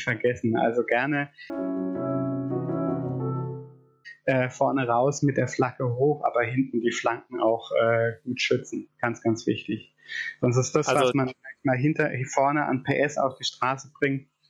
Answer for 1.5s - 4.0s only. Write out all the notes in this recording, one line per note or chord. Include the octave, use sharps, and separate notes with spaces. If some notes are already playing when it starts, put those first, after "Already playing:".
Already playing: C#4 E4
F#3
F#3
C3 C#4 E4
F#3
C3
E3 D#4 F#4
E3 C#4 E4
C3 D#4 F#4
C3
E3 F#4 A4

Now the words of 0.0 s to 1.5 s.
vergessen. Also gerne